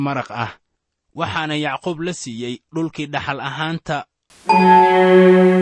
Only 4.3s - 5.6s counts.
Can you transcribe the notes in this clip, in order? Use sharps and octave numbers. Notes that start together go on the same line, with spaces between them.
F#3 A5